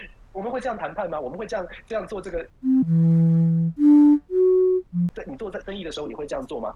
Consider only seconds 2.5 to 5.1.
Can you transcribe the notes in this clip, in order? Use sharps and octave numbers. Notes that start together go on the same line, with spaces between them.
C4
E3
D4
F#4
F3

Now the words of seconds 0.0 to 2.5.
我们会这样谈判吗？我们会这样这样做这个？